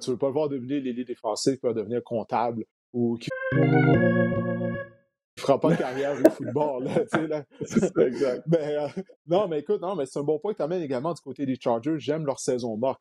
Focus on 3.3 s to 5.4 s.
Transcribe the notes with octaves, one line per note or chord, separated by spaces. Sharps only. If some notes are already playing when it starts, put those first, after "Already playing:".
Already playing: C5
C3 D#3 C#5
F5
F#5
F5
A#2 F3 C#5
A#2 F3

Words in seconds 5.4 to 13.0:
ne fera pas de carrière au football. Là, là. exact. Mais, euh, non, mais écoute, non, mais c'est un bon point que tu amènes également du côté des Chargers. J'aime leur saison morte.